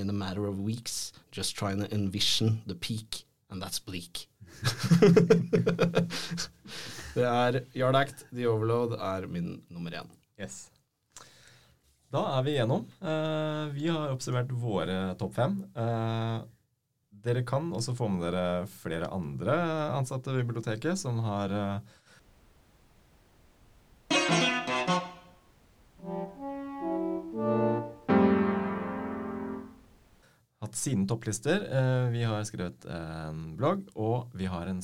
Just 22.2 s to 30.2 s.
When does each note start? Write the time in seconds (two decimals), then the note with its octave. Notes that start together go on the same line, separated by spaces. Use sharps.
24.10 D#4 F4 C#5
24.28 E3 A3 F4
24.41 B3
24.67 B2
24.87 F3
26.00 F3 G3
26.37 C#4
26.82 F#3 E4
27.34 A#2 A3 D4
28.09 F2 G#2 G3 A3 C4